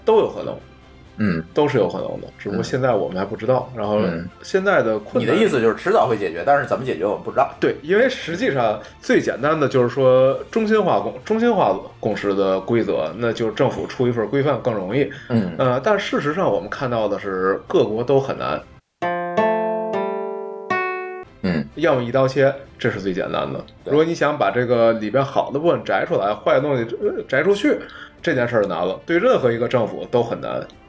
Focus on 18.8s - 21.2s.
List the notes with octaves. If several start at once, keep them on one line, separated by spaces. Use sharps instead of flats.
F3
A3
G3
F#4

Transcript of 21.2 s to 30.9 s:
嗯要么一刀切，这是最简单的。如果你想把这个里边好的部分摘出来，坏的东西呃摘出去，这件事儿难了，对任何一个政府都很难。